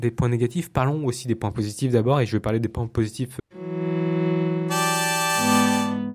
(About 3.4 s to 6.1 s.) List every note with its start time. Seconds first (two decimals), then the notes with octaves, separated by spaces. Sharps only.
3.56 E3 F#3
4.71 G4 D5 A5
5.37 G#2 B3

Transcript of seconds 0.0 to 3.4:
points négatifs, parlons aussi des points positifs d'abord, et je vais parler des points positifs